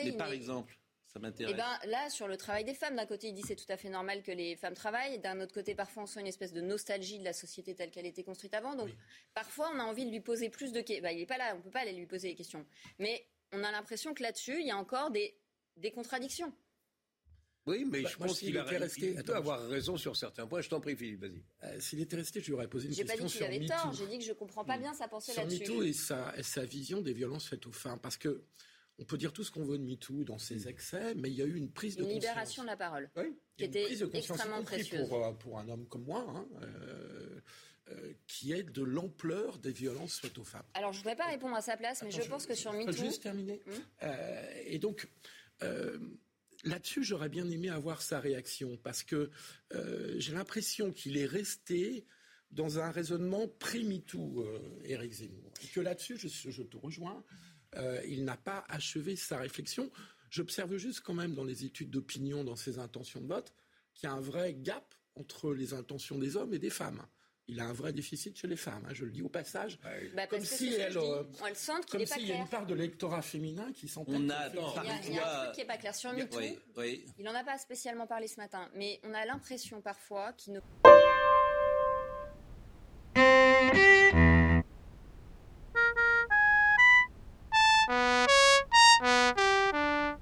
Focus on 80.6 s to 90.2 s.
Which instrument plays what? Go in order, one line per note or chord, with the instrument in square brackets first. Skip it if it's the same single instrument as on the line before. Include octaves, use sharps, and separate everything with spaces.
[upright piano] C5 D5
[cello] C4
G4
E2
[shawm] A#4
A#4
G#5
B5
[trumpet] A5
B3
C#5
A#5
B3
G4
D4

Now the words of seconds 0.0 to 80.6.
Mais Il par n'est- exemple, ça Eh m'intéresse. ben, là, sur le travail des femmes, d'un côté, il dit c'est tout à fait normal que les femmes travaillent. D'un autre côté, parfois, on sent une espèce de nostalgie de la société telle qu'elle était construite avant. Donc, parfois, on a envie de lui poser plus de questions. il n'est pas là, on ne peut pas aller lui poser les questions. Mais on a l'impression que là-dessus, il y a encore des, des contradictions. Oui, mais Bah, je pense qu'il a était resté- il peut avoir raison sur certains points. Je t'en prie, Philippe, vas-y. Euh, S'il était resté, je lui aurais posé une J'ai pas question dit qu'il sur avait MeToo. tort. J'ai dit que je comprends pas bien sa pensée sur là-dessus. MeToo et sa, et sa vision des violences faites aux femmes. Parce que on peut dire tout ce qu'on veut de MeToo dans ses excès, mais il y a eu une prise de Une conscience. libération de la parole, Oui, qui une était prise de conscience, extrêmement précieuse. Pour, euh, pour un homme comme moi, hein, euh, euh, qui est de l'ampleur des violences faites aux femmes. Alors, je voudrais pas répondre à sa place, mais Attends, je pense que sur je peux MeToo, juste terminer. Euh, et donc, euh, là-dessus, j'aurais bien aimé avoir sa réaction parce que euh, j'ai l'impression qu'il est resté dans un raisonnement pré-MeToo, euh, Éric Zemmour. Et que là-dessus, je, je te rejoins, euh, il n'a pas achevé sa réflexion. J'observe juste quand même dans les études d'opinion, dans ses intentions de vote, qu'il y a un vrai gap entre les intentions des hommes et des femmes. Il a un vrai déficit chez les femmes, hein, je le dis au passage. Bah, comme si elle, euh, On le sent qu'il comme s'il y a une part de l'électorat féminin qui s'entête. On a Il y a, il y a un truc qui n'est pas clair sur MeToo. Oui, oui. Il n'en a pas spécialement parlé ce matin, mais on a l'impression parfois qu'il ne